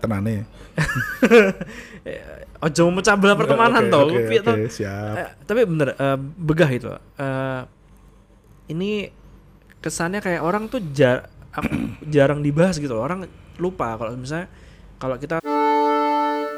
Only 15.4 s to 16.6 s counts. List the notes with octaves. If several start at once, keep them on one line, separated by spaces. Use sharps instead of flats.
D4 A4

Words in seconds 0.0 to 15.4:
Tenane. ojo memecah belah pertemanan toh oke, toh? oke, siap. Eh, tapi bener eh, begah itu Eh, ini kesannya kayak orang tuh jar jarang dibahas gitu loh. orang lupa kalau misalnya kalau kita